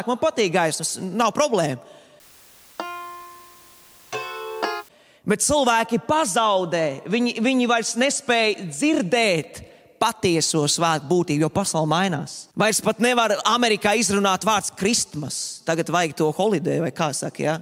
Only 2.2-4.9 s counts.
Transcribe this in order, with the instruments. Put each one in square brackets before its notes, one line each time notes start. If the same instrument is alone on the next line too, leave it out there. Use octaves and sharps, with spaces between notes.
[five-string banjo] F4
[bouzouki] F#4 A4 C5
[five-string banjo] F4 G#4